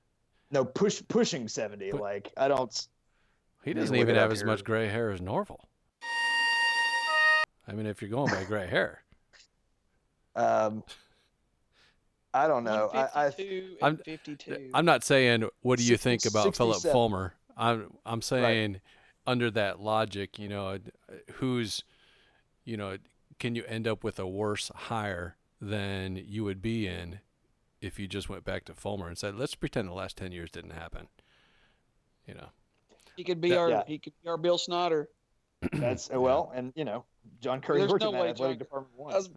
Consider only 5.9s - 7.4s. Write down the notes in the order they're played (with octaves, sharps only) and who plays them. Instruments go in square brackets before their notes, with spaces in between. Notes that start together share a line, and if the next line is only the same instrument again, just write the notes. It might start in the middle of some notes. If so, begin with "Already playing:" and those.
[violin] A#5
[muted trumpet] D#5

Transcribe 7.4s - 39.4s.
I mean, if you're going by gray hair. Um, I don't know. I, I I'm 52. I'm not saying what do you think about Phillip Fulmer. I'm I'm saying right. under that logic, you know, who's, you know, can you end up with a worse hire than you would be in if you just went back to Fulmer and said, let's pretend the last ten years didn't happen. You know, he could be that, our yeah. he could be our Bill Snyder. That's well, and you know, John Currie there's worked no in that way athletic John, department once.